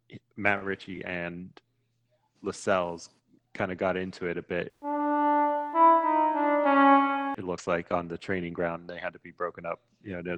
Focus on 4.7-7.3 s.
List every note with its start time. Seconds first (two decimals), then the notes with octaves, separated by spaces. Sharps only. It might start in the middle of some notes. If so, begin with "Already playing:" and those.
4.84 D4
5.74 E4
6.03 D#4
6.34 D4
6.65 C#4